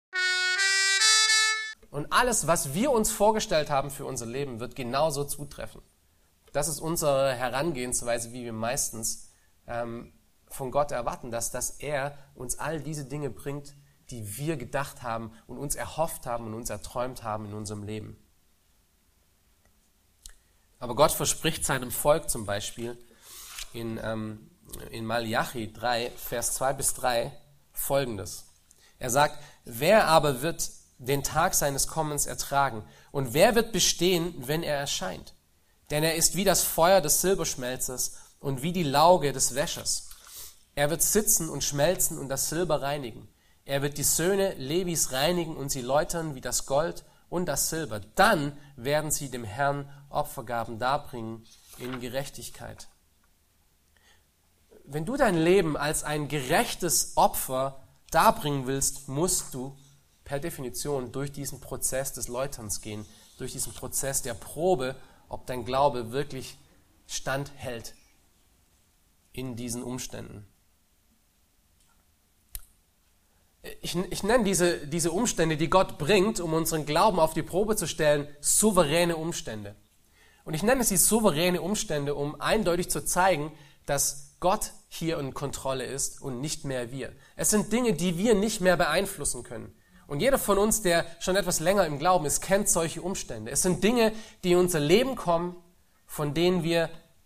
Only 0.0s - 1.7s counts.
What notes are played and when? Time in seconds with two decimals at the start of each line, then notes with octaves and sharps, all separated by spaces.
0.15 F#4
0.57 G4
1.00 A4
1.28 A4